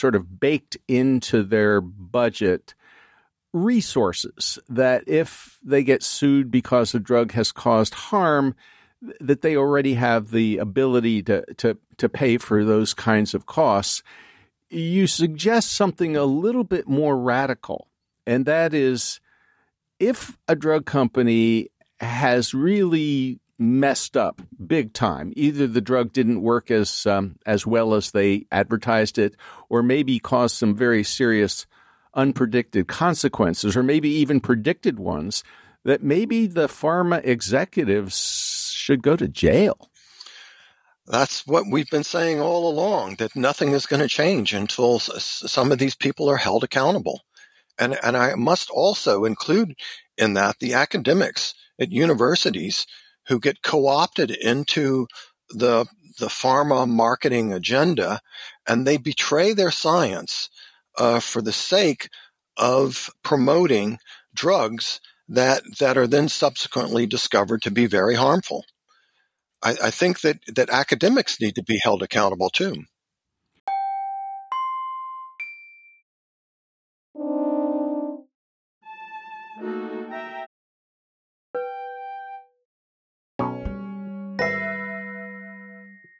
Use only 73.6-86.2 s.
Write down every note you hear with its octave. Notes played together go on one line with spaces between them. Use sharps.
G5
C6
D7
C4 D4 D#4
A5
A3 A#3 D#4 F#4 A4
E5 G5 A#5
B4 G5
B1 B2 C#4
G3
G#1 B4 E5 A#6 C7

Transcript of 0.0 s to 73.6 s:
sort of baked into their budget resources that if they get sued because a drug has caused harm, that they already have the ability to, to, to pay for those kinds of costs. You suggest something a little bit more radical, and that is if a drug company has really messed up big time. Either the drug didn't work as um, as well as they advertised it, or maybe caused some very serious unpredicted consequences, or maybe even predicted ones, that maybe the pharma executives should go to jail. That's what we've been saying all along, that nothing is going to change until some of these people are held accountable. And, and I must also include in that the academics at universities who get co-opted into the, the pharma marketing agenda and they betray their science uh, for the sake of promoting drugs that that are then subsequently discovered to be very harmful. I, I think that that academics need to be held accountable too.